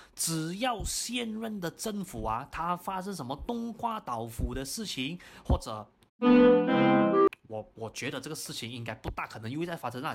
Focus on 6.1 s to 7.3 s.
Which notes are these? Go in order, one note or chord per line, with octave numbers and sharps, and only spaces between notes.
F3 A3 B3 D4
C#3 F3 G#3 B3 C4 E4
E4 G4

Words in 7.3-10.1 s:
我我觉得这个事情应该不大可能又会再发生啊。